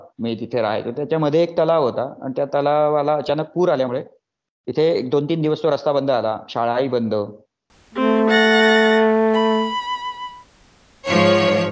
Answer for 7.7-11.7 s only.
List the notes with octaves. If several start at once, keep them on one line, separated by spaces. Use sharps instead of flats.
A3 C4
F#5 A6 A#6
B5
G#2 F3 C#5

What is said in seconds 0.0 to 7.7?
मी तिथे राहायचो. त्याच्यामध्ये एक तलाव होता आणि त्या तलावाला अचानक पूर आल्यामुळे तिथे एक दोन तीन दिवस तो रस्ता बंद आला. शाळाही बंद.